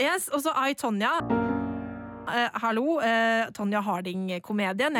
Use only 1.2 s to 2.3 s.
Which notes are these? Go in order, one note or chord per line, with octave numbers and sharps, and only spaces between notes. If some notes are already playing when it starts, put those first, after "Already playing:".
Already playing: A#1
F#2 A#3 A#4
F#2